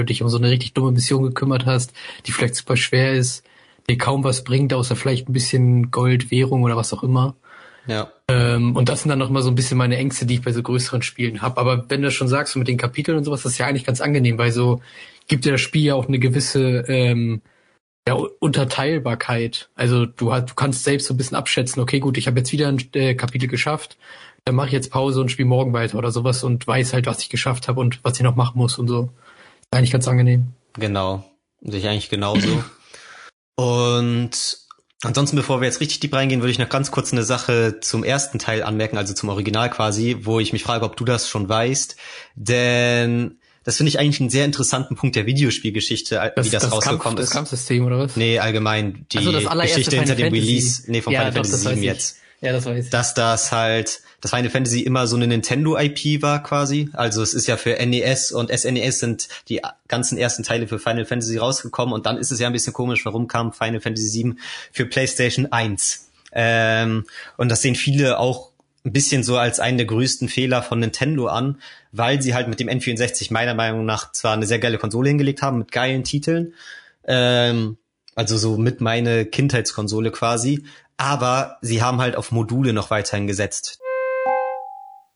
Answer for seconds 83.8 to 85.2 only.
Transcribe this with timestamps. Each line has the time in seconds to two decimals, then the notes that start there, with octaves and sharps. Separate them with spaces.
83.81 C5
84.26 G5 G#5